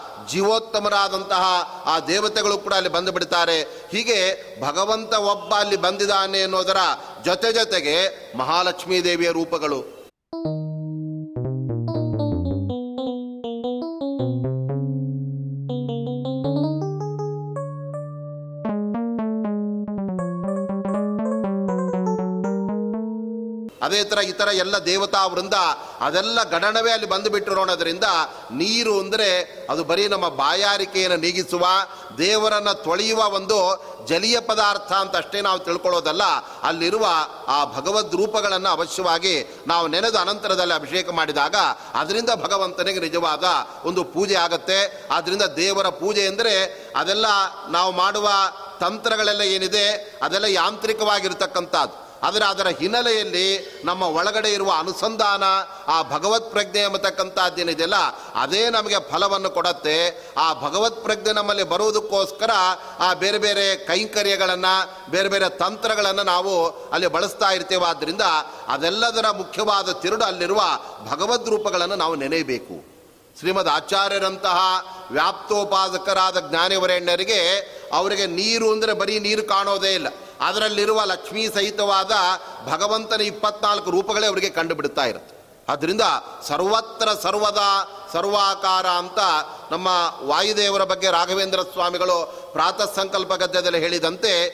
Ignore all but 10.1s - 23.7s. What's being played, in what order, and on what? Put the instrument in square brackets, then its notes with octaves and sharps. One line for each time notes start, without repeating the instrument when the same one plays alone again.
[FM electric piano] E4
[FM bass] D#3 [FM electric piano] D#4
[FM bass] B2
C3
A#2
[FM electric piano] E4
[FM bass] A#2 [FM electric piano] D#4
[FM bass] A2
[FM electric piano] D4
[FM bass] F2
[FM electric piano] C#4
[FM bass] G2
[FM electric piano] B3
C4
B3
A#3
B3
E4
C#4
[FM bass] B2 [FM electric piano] C4
[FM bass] C3
C#3
[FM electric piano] B3
A#3
B3
C4
[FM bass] D3 [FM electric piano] C#4
[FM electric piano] D4
D#4
G4
G#4
G#4
C#5
D5
[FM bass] A3
G#3
A#3
A3
G#3
G#3
G3
F#3
[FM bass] F3 [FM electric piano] C#5
[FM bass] G3 [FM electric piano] D5
[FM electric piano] C#5
[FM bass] G3
[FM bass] G3 [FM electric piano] C#5
[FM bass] G#3 [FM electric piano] D5
[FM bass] A3
[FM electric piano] C5
C#5
[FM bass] G3
[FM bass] F#3 [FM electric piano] B4
[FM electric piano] C5
B4
[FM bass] F#3
[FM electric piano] A4
[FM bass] F#3
[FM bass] G3 [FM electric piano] A#4
[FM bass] G#3
A3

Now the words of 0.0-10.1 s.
ಜೀವೋತ್ತಮರಾದಂತಹ ಆ ದೇವತೆಗಳು ಕೂಡ ಅಲ್ಲಿ ಬಂದು ಬಿಡ್ತಾರೆ. ಹೀಗೆ ಭಗವಂತ ಒಬ್ಬ ಅಲ್ಲಿ ಬಂದಿದ್ದಾನೆ ಅನ್ನೋದರ ಜೊತೆ ಜೊತೆಗೆ ಮಹಾಲಕ್ಷ್ಮೀ ದೇವಿಯ ರೂಪಗಳು.